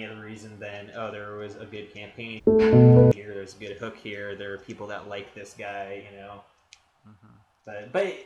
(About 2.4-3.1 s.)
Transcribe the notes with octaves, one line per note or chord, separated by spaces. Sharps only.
A3
B2
B4